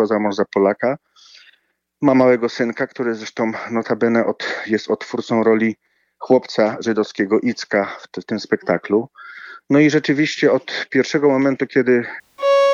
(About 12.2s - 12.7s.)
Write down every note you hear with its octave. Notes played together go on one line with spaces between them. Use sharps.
C#5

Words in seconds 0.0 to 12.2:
za mąż za Polaka. Ma małego synka, który zresztą notabene od, jest odtwórcą roli chłopca żydowskiego Icka w, w tym spektaklu. No i rzeczywiście od pierwszego momentu, kiedy